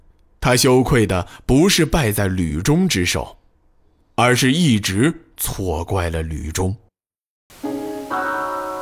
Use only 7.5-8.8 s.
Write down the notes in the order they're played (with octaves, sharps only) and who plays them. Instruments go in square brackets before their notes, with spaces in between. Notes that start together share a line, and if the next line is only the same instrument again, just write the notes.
[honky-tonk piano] C#4 D#4 G#4
[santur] C#4 D#4 F#4 [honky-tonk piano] B5 E6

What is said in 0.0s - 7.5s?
他羞愧的不是败在吕中之手，而是一直错怪了吕中。